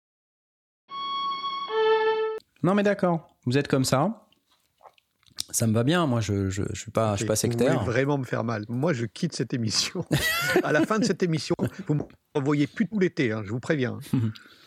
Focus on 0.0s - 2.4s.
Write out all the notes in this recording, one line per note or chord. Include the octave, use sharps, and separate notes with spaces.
C#6
A4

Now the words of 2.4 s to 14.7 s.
Non mais d'accord, vous êtes comme ça. Ça me va bien, moi je je, je suis pas je suis pas sectaire. Vous vraiment me faire mal. Moi je quitte cette émission. à la fin de cette émission, vous m'envoyez plus tout l'été, hein, je vous préviens.